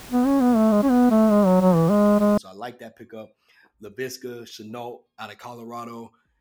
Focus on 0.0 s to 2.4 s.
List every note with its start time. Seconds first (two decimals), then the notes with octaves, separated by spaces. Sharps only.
0.11 B3
0.26 C#4
0.41 B3
0.56 A3
0.71 G#3
0.83 C#4
0.90 B3
1.10 A3
1.30 G#3
1.46 F#3
1.61 F#3
1.75 E3
1.90 G#3
2.20 G#3